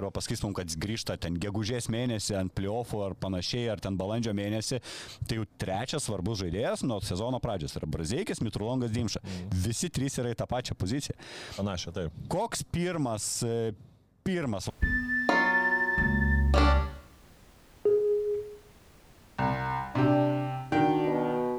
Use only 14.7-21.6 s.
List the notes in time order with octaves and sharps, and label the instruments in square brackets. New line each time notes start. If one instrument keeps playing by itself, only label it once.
[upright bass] B3 [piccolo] A6
[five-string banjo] F#3 F4
[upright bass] C#2 A#3
[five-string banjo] G3 C#4 D4
[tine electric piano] G#4
[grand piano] C2
[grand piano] C3 G4 [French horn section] D4
[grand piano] D#3 G5 [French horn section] D4 [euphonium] F#4
[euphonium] B2